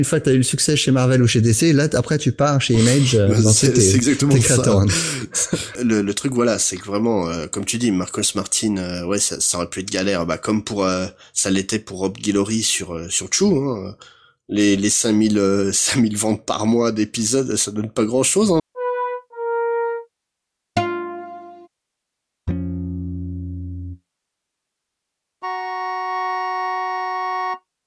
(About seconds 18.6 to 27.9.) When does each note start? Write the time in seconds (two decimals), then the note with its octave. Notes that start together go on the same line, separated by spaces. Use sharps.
18.78 B4
19.33 A#4
20.77 F4
22.48 F2 F3 B3 C#4
25.43 F#4 A#5 C#6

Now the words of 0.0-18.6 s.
Une fois que t'as eu le succès chez Marvel ou chez DC, là après tu pars chez Image. Euh, c'est exactement ça. le, le truc voilà, c'est que vraiment, euh, comme tu dis, Marcos Martin, euh, ouais, ça, ça, aurait pu être galère. Bah comme pour euh, ça l'était pour Rob Guillory sur euh, sur Chou. Hein les, les 5000, 5000 euh, ventes par mois d'épisodes, ça donne pas grand chose hein,